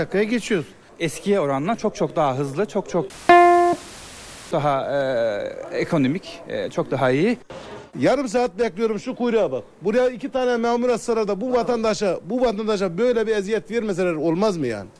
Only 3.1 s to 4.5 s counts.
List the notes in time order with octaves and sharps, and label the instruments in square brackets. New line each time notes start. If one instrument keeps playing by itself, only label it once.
[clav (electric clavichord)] F4